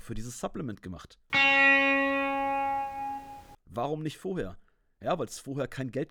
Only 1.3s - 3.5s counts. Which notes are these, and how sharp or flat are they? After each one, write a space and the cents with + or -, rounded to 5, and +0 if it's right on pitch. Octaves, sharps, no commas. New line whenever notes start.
C#4 -15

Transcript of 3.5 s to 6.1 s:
Warum nicht vorher? Ja, weil es vorher kein Geld